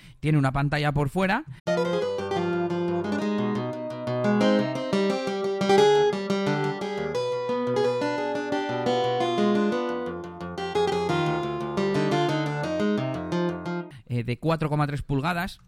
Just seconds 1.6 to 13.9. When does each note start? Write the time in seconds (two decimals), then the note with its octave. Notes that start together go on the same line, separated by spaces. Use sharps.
1.67 F3 D#5
1.77 B4
1.85 G2 C5
1.93 G#4
2.01 G2 B4
2.18 G2 G4
2.31 G4
2.36 F3 F4
2.53 G2
2.70 F3 F4
2.88 G2
3.04 G#3 D#4
3.12 D4
3.18 G#3 D#4
3.38 B2
3.55 B2
3.73 B2
3.90 B2
4.07 B2
4.24 G#3
4.41 C4 D#4
4.59 C3
4.75 C4 D#4
4.93 G3
5.10 C4 G4
5.27 G3
5.44 G3
5.61 G3
5.69 G4
5.78 D3 G#4
5.95 D#2
6.13 G3
6.30 G3
6.46 D3 G4
6.64 G3
6.81 G3 G#4
6.98 D#2
7.15 B2 B4
7.32 B2
7.49 B3
7.67 B2
7.76 G#4
7.84 B2 B4
8.01 D4
8.18 B2 G#4
8.35 D4
8.52 D4 G4
8.69 B2
8.86 B3 F4
9.04 B2
9.20 B2 F4
9.38 G#3
9.55 D4
9.72 B3
9.89 F2
10.06 F2
10.24 F2
10.41 F2
10.58 F2 G4
10.75 F2 G#4
10.87 G4
10.92 F2 G#4
11.09 D#3 F4
11.26 D2
11.43 D2
11.61 D2
11.77 G3
11.94 D3 D#4
12.11 D3 F4
12.29 D3 D#4
12.46 D2 D4
12.63 F2 D#4
12.80 G#3
12.98 C3
13.14 F2
13.32 F3
13.49 F2
13.66 F3